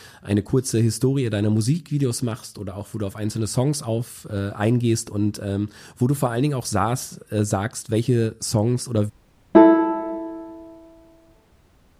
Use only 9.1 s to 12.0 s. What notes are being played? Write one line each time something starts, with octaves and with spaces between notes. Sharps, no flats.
E4 A4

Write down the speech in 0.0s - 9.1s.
eine kurze Historie deiner Musikvideos machst oder auch wo du auf einzelne Songs auf äh, eingehst und ähm, wo du vor allen Dingen auch saß, äh, sagst, welche Songs oder